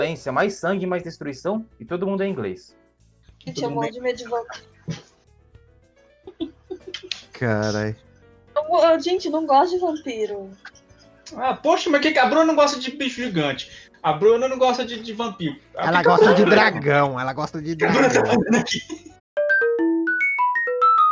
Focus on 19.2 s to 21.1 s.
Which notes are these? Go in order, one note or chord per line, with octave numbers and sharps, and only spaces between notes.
D5
G6
A#4
E4
F#6
C#7
B5
A#6
B4
E6
D#6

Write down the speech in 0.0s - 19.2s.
violência, mais sangue, mais destruição e todo mundo é inglês. Gente, eu morro de medo de vampiro. Carai. Eu- eu- Gente, não gosto de vampiro. Ah, poxa, mas que, que a Bruna não gosta de bicho gigante? A Bruna não gosta de, de vampiro. Ah, Ela que que gosta eu- de dragão, ela gosta de A tá dragão.